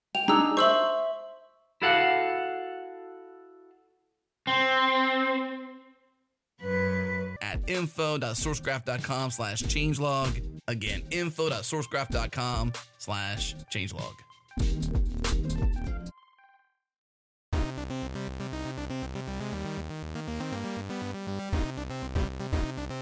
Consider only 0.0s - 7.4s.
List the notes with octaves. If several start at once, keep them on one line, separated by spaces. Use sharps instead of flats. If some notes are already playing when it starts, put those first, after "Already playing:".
G5 F7
D4 D#4 G#4 A#5 E6
C5 E5 C#6 E6 F#7
E4 F#4 A4 F5 F#5
C4
F#2 B4